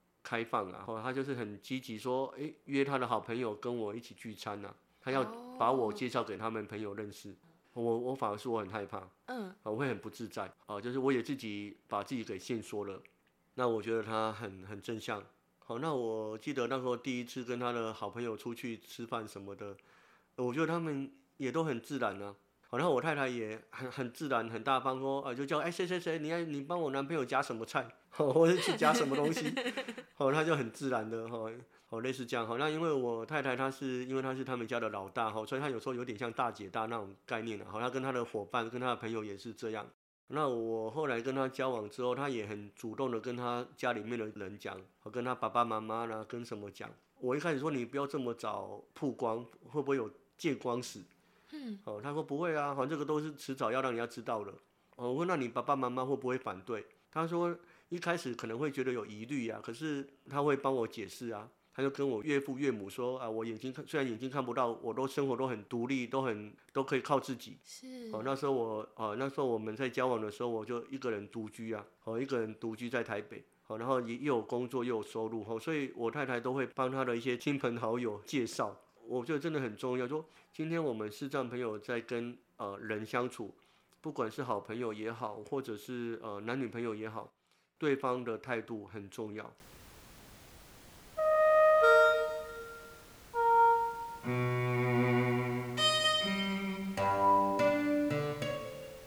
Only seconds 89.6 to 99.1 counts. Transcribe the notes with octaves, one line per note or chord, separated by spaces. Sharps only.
D#5
A#4
A#4
B2
D#5
G3
G2
D4
D3
C#5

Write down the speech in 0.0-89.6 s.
开放啊，好，她就是很积极说，诶，约她的好朋友跟我一起聚餐呐，她要把我介绍给他们朋友认识。我我反而是我很害怕，嗯，我会很不自在，啊，就是我也自己把自己给限缩了，那我觉得他很很正向，好，那我记得那时候第一次跟他的好朋友出去吃饭什么的，我觉得他们也都很自然呢，好，然后我太太也很很自然很大方说，啊，就叫哎谁谁谁，你要你帮我男朋友夹什么菜， 或者去夹什么东西，好，他就很自然的哈。哦，类似这样哈，那因为我太太她是因为她是他们家的老大哈，所以她有时候有点像大姐大那种概念的，好，她跟她的伙伴跟她的朋友也是这样。那我后来跟她交往之后，她也很主动的跟她家里面的人讲，我跟她爸爸妈妈啦，跟什么讲。我一开始说你不要这么早曝光，会不会有见光死？嗯，哦，她说不会啊，反正这个都是迟早要让人家知道的。哦，我问那你爸爸妈妈会不会反对？她说一开始可能会觉得有疑虑啊，可是她会帮我解释啊。他就跟我岳父岳母说啊，我眼睛看虽然眼睛看不到，我都生活都很独立，都很都可以靠自己。是哦，那时候我哦，那时候我们在交往的时候，我就一个人独居啊，哦，一个人独居在台北。好，然后也又有工作又有收入，吼，所以我太太都会帮她的一些亲朋好友介绍，我觉得真的很重要。说今天我们视障朋友在跟呃人相处，不管是好朋友也好，或者是呃男女朋友也好，对方的态度很重要。